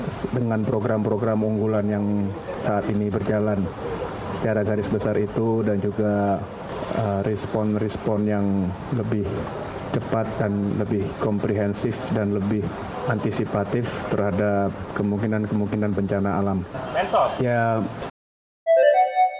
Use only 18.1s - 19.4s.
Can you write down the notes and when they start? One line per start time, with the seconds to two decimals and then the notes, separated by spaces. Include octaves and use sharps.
18.66 E5
18.77 C5
18.83 D5
18.94 F#5
19.15 F#5